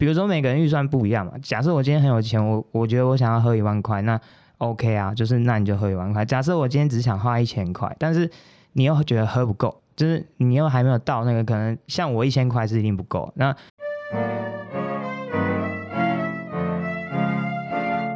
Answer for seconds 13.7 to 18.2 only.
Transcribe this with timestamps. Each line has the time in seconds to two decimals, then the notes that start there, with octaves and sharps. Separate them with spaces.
13.81 D5
14.11 A2 F#3 A#3
14.71 C#3 F3 G#3 C#5
15.01 C5
15.31 G2 D#3 F#3 A3 C4 B4
15.60 E5
15.91 C3 F3 A3 C#4 E4 F5
16.20 E5
16.50 F2 D3 F3 A3 D#5
16.81 E5
17.10 C#3 F3 G#3 F5
17.70 C#3 F3 A3 D4 F5